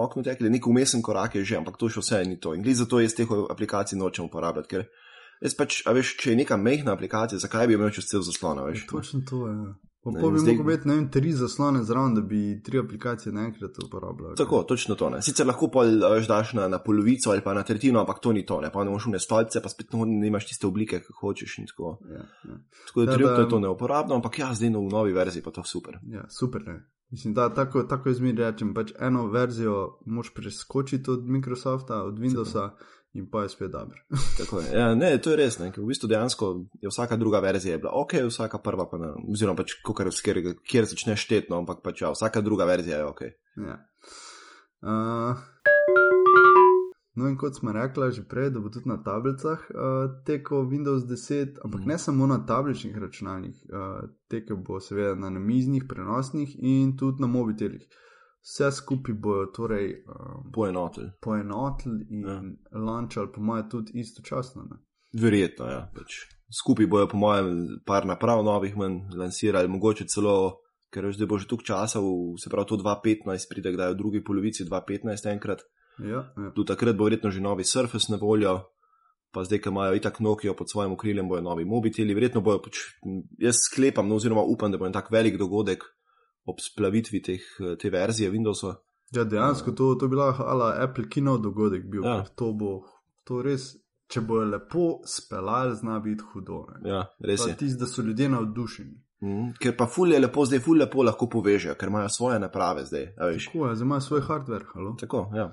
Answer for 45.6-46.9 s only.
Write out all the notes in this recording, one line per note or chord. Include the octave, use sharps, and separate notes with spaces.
D5 G#6
F#4
F6
F#4
D6
F#4 F6
D6
F#4 B5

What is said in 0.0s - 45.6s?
oknu tekli, nekaj vmesen korak je že, ampak to še vse ni to. In glede za to jaz teh aplikacij nočem uporabljati, ker jaz pač, a veš, če je neka mehna aplikacija, zakaj bi imel čez cel zaslon, veš? Točno to je. Ja. Pa ne, bi zdaj... lahko imel, ne vem, tri zaslone zraven, da bi tri aplikacije naenkrat uporabljal. Tako, točno to. Ne. Sicer lahko pol daš na, na polovico ali pa na tretjino, ampak to ni to. Ne, pa ne moš vne stolce, pa spet no, nimaš tiste oblike, kot hočeš tako. Ja, ja. Tako da trenutno je to neuporabno, ampak ja, zdaj no, v novi verziji pa to super. Ja, super. Ne. Mislim, da tako, tako jaz mi rečem, pač eno verzijo moš preskočiti od Microsofta, od Windowsa in pa je spet dobro. Tako je. Ja, ne, to je res, ne, v bistvu dejansko je vsaka druga verzija bila ok, vsaka prva pa ne, oziroma pač kokar, kjer, kjer začneš štetno, ampak pač ja, vsaka druga verzija je ok. Ja. Uh,